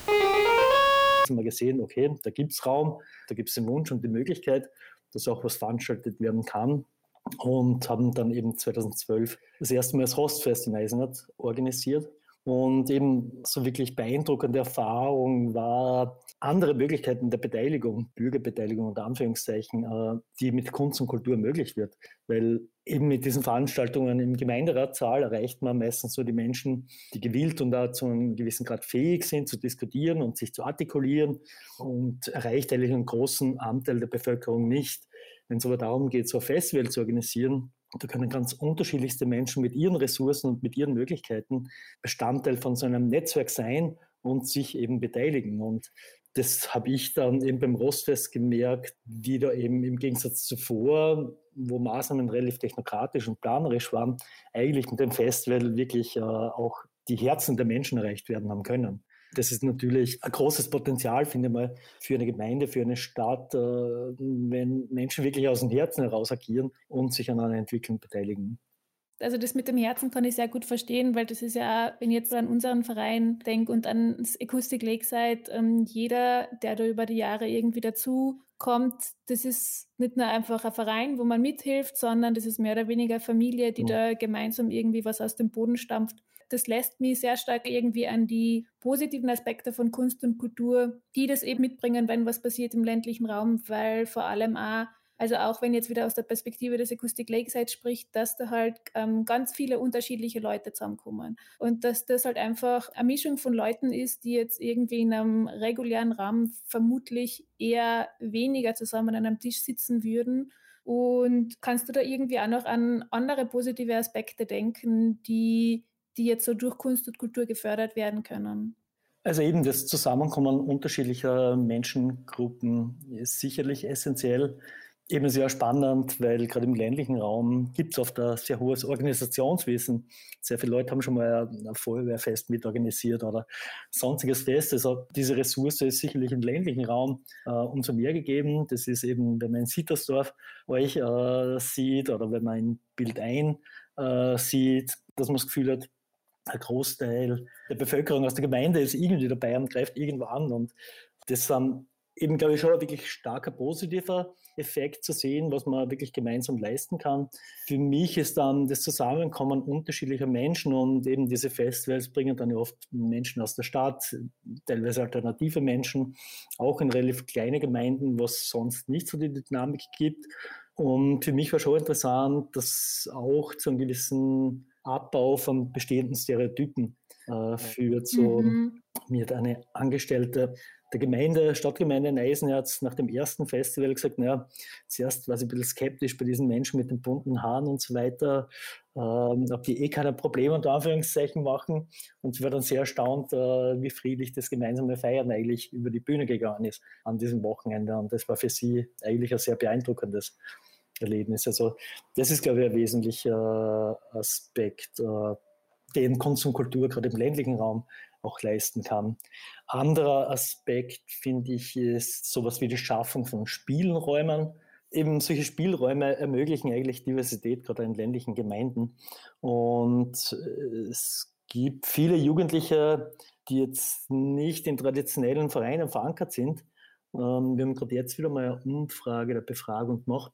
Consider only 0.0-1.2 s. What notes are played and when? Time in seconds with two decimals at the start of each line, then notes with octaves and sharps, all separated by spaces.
0.08 G#4
0.20 G4
0.33 G#4
0.45 A#4
0.58 C5
0.70 C#5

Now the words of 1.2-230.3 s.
haben wir gesehen, okay, da gibt es Raum, da gibt es den Wunsch und die Möglichkeit, dass auch was veranstaltet werden kann und haben dann eben 2012 das erste Mal das Hostfest in Eisenach organisiert und eben so wirklich beeindruckende Erfahrung war andere Möglichkeiten der Beteiligung, Bürgerbeteiligung unter Anführungszeichen, äh, die mit Kunst und Kultur möglich wird. Weil eben mit diesen Veranstaltungen im Gemeinderatssaal erreicht man meistens so die Menschen, die gewillt und da zu einem gewissen Grad fähig sind, zu diskutieren und sich zu artikulieren und erreicht eigentlich einen großen Anteil der Bevölkerung nicht. Wenn es aber darum geht, so ein Festival zu organisieren, da können ganz unterschiedlichste Menschen mit ihren Ressourcen und mit ihren Möglichkeiten Bestandteil von so einem Netzwerk sein und sich eben beteiligen. Und das habe ich dann eben beim Rostfest gemerkt, wie da eben im Gegensatz zuvor, wo Maßnahmen relativ technokratisch und planerisch waren, eigentlich mit dem Festival wirklich äh, auch die Herzen der Menschen erreicht werden haben können. Das ist natürlich ein großes Potenzial, finde ich mal, für eine Gemeinde, für eine Stadt, äh, wenn Menschen wirklich aus dem Herzen heraus agieren und sich an einer Entwicklung beteiligen also das mit dem Herzen kann ich sehr gut verstehen, weil das ist ja, wenn ich jetzt an unseren Verein denke und an das Acoustic Lakeside, ähm, jeder, der da über die Jahre irgendwie dazu kommt, das ist nicht nur einfach ein Verein, wo man mithilft, sondern das ist mehr oder weniger Familie, die ja. da gemeinsam irgendwie was aus dem Boden stampft. Das lässt mich sehr stark irgendwie an die positiven Aspekte von Kunst und Kultur, die das eben mitbringen, wenn was passiert im ländlichen Raum, weil vor allem auch also auch wenn jetzt wieder aus der Perspektive des Acoustic Lakeside spricht, dass da halt ähm, ganz viele unterschiedliche Leute zusammenkommen. Und dass das halt einfach eine Mischung von Leuten ist, die jetzt irgendwie in einem regulären Rahmen vermutlich eher weniger zusammen an einem Tisch sitzen würden. Und kannst du da irgendwie auch noch an andere positive Aspekte denken, die, die jetzt so durch Kunst und Kultur gefördert werden können? Also eben das Zusammenkommen unterschiedlicher Menschengruppen ist sicherlich essentiell. Eben sehr spannend, weil gerade im ländlichen Raum gibt es oft ein sehr hohes Organisationswissen. Sehr viele Leute haben schon mal ein Feuerwehrfest mitorganisiert oder sonstiges Fest. Also diese Ressource ist sicherlich im ländlichen Raum äh, umso mehr gegeben. Das ist eben, wenn man in Sittersdorf euch äh, sieht oder wenn man in Bild ein äh, sieht, dass man das Gefühl hat, ein Großteil der Bevölkerung aus der Gemeinde ist irgendwie dabei und greift irgendwo an. Und das sind eben, glaube ich, schon ein wirklich starker positiver Effekt zu sehen, was man wirklich gemeinsam leisten kann. Für mich ist dann das Zusammenkommen unterschiedlicher Menschen und eben diese Festivals bringen dann ja oft Menschen aus der Stadt, teilweise alternative Menschen, auch in relativ kleine Gemeinden, was sonst nicht so die Dynamik gibt. Und für mich war schon interessant, dass auch zu einem gewissen Abbau von bestehenden Stereotypen äh, führt. So, mhm. mir hat eine Angestellte der Gemeinde, Stadtgemeinde in Eisenherz nach dem ersten Festival gesagt, naja, zuerst war sie ein bisschen skeptisch bei diesen Menschen mit den bunten Haaren und so weiter, ähm, ob die eh keine Probleme unter Anführungszeichen machen. Und sie war dann sehr erstaunt, äh, wie friedlich das gemeinsame Feiern eigentlich über die Bühne gegangen ist an diesem Wochenende. Und das war für sie eigentlich ein sehr beeindruckendes Erlebnis. Also das ist, glaube ich, ein wesentlicher Aspekt, äh, den Konsumkultur gerade im ländlichen Raum auch leisten kann. Anderer Aspekt, finde ich, ist sowas wie die Schaffung von Spielräumen. Eben solche Spielräume ermöglichen eigentlich Diversität, gerade in ländlichen Gemeinden. Und äh, es gibt viele Jugendliche, die jetzt nicht in traditionellen Vereinen verankert sind. Ähm, wir haben gerade jetzt wieder mal eine Umfrage der Befragung gemacht